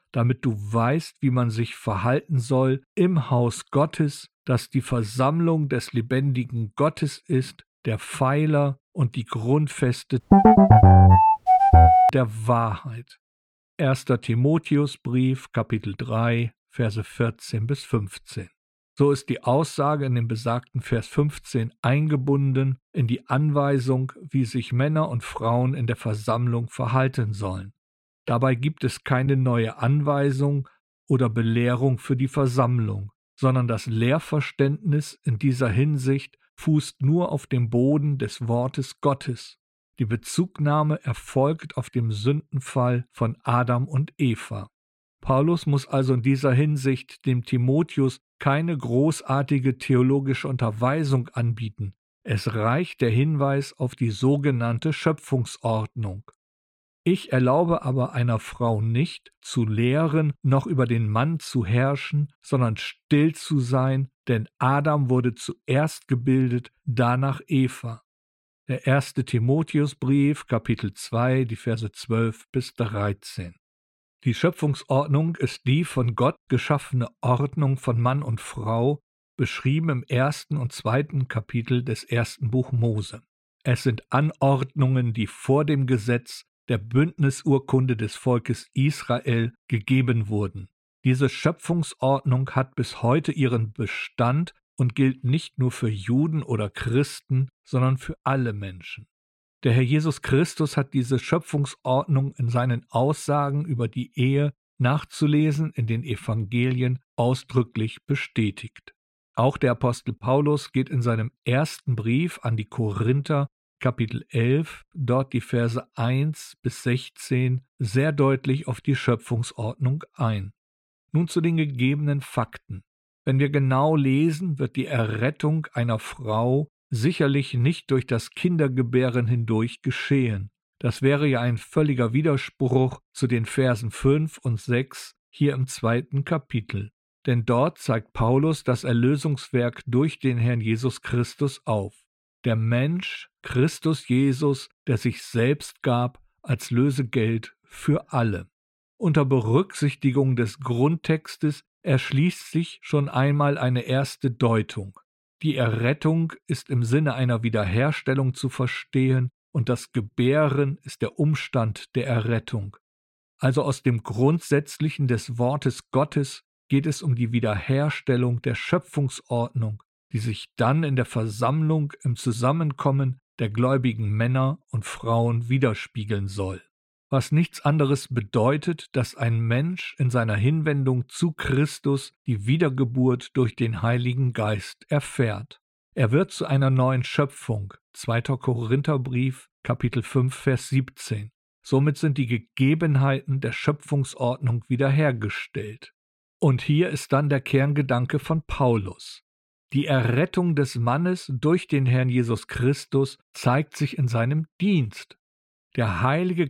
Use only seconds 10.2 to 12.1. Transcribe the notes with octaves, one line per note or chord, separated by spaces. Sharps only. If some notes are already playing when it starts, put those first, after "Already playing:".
G3 G5
A3 F#5
G3 E5
A2 F#5
F#2 G5
A5
F#5
G5
E2 F#5